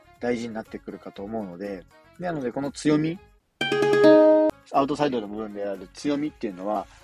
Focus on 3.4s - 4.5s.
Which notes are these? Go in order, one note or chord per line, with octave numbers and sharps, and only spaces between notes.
G5
G#4
G#4
G#4
D#4